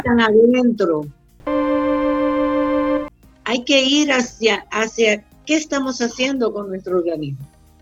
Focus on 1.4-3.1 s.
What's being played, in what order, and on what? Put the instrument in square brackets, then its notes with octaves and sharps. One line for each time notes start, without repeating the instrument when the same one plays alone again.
[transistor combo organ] D4 C5